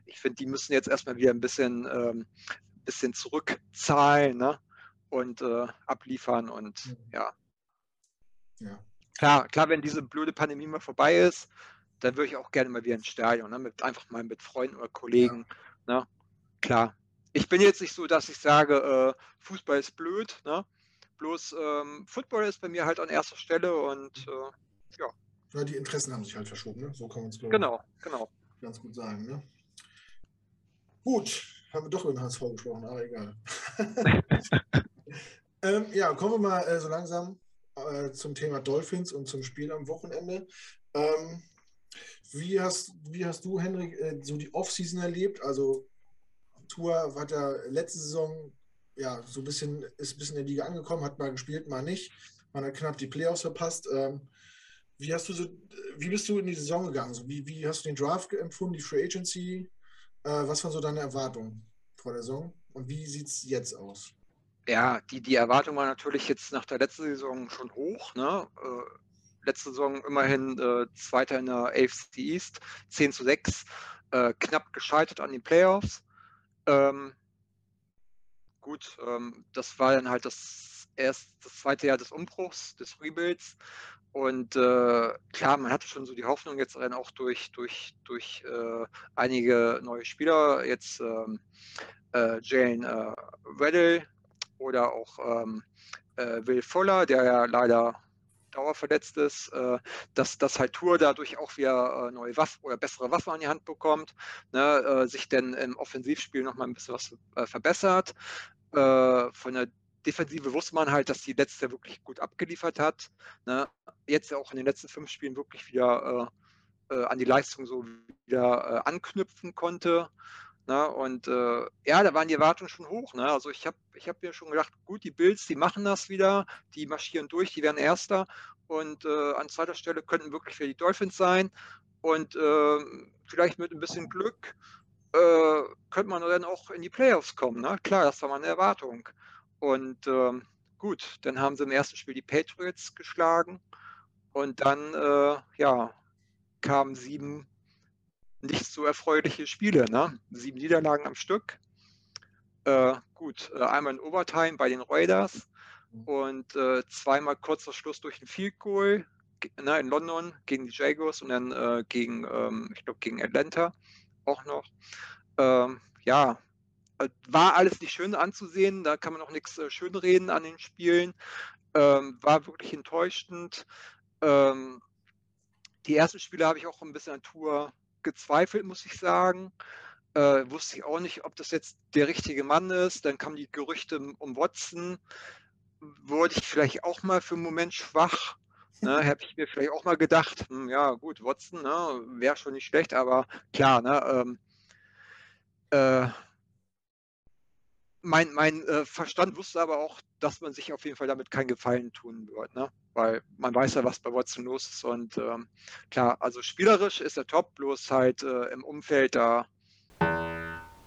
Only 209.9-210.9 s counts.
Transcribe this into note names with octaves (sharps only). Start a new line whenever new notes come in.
E2